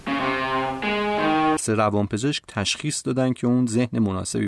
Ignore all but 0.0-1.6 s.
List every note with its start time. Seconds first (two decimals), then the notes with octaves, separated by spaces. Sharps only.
0.08 C#3
0.20 C3
0.84 G#3
1.18 D#3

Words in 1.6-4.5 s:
سه روانپزشک تشخیص دادن که اون ذهن مناسبی